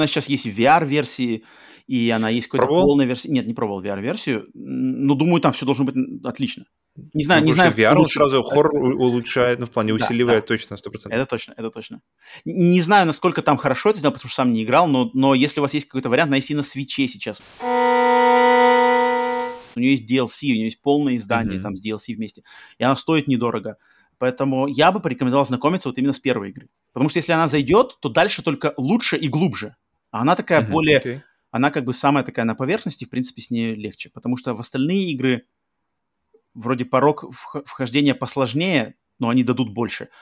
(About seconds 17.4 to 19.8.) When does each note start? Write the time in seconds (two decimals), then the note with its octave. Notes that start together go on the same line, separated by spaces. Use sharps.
17.63 B3 A#4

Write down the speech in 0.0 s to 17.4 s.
она сейчас есть в VR-версии, и она есть какой-то полная версия. Нет, не пробовал VR-версию, но думаю, там все должно быть отлично. Не знаю, ну, не знаю. VR он сразу хоррор улучшает, ну, в плане усиливает да. точно, 100%. Это точно, это точно. Не знаю, насколько там хорошо это сделано, потому что сам не играл, но, но если у вас есть какой-то вариант, найти на свече сейчас.